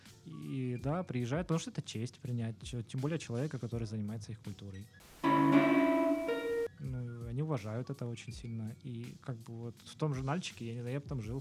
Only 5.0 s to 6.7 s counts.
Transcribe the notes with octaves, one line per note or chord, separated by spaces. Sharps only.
D2 C#4 E4 B5
C#4 D4 E4 F4 E5
A#4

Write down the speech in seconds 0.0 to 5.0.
И да, приезжают, потому что это честь принять, тем более человека, который занимается их культурой.